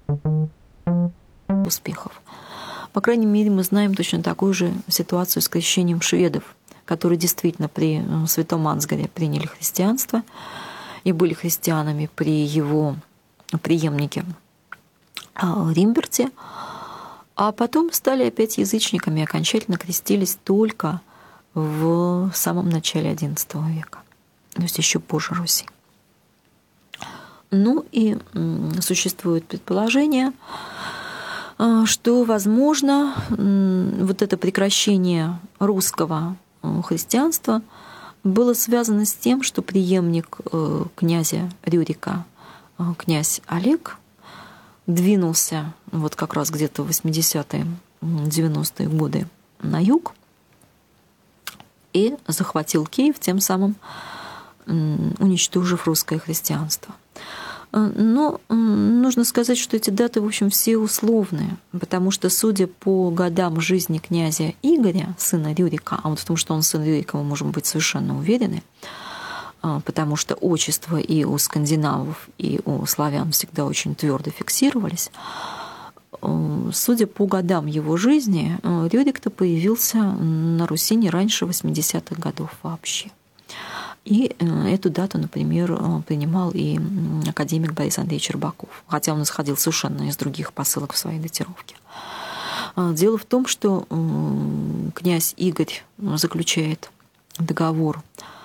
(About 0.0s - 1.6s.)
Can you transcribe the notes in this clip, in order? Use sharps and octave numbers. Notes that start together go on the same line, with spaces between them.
D3
D#3
F3
G3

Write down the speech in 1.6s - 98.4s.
успехов. По крайней мере, мы знаем точно такую же ситуацию с крещением шведов, которые действительно при э, святом Ансгаре приняли христианство и были христианами при его преемнике а, Римберте, а потом стали опять язычниками, окончательно крестились только в самом начале XI века, то есть еще позже Руси. Ну и существует предположение, что, возможно, вот это прекращение русского э, христианства было связано с тем, что преемник э, князя Рюрика, э, князь Олег, двинулся вот как раз где-то в 80-е, 90-е годы на юг и захватил Киев, тем самым уничтожив русское христианство. Э, но нужно сказать, что эти даты, в общем, все условные, потому что, судя по годам жизни князя Игоря, сына Рюрика, а вот в том, что он сын Рюрика, мы можем быть совершенно уверены, э, потому что отчества и у скандинавов, и у славян всегда очень твердо фиксировались, э, судя по годам его жизни, Рюрик-то появился на Руси не раньше 80-х годов вообще. И э, эту дату, например, э, принимал и академик Борис Андреевич Рыбаков, хотя он исходил совершенно из других посылок в своей датировке. А, дело в том, что князь Игорь заключает договор